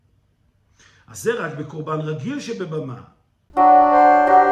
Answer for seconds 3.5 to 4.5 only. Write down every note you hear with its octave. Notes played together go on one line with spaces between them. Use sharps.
F#3 D4
C5
F#3 G4